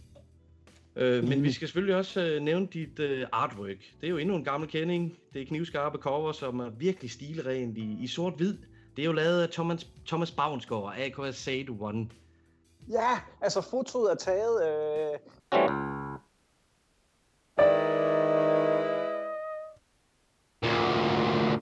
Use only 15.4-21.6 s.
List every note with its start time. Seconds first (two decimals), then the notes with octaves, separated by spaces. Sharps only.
15.52 E3 G3 A3 C4 C#4 F#4
15.68 C#2
17.59 D#3 G#3 E4 B4 D5 D#5
20.63 D2 A#2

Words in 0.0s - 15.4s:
Øh, men vi skal selvfølgelig også øh, nævne dit øh, artwork. Det er jo endnu en gammel kending. Det er knivskarpe cover, som er virkelig stilrent i, i sort-hvid. Det er jo lavet af Thomas, Thomas Bavnsgaard, AKS Sade One. Ja, altså fotoet er taget øh,